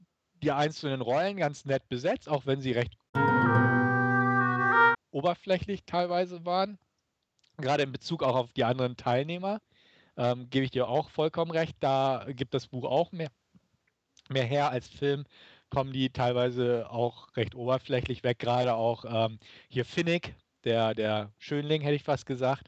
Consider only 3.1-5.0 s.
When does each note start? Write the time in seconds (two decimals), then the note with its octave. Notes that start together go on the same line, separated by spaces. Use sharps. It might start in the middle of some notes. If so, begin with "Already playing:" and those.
3.15 C#3 A#4
3.28 B2
3.41 A#2
3.47 G4
3.55 B2
4.40 F#4
4.57 G4
4.72 A#4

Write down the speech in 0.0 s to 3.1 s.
die einzelnen Rollen ganz nett besetzt, auch wenn sie recht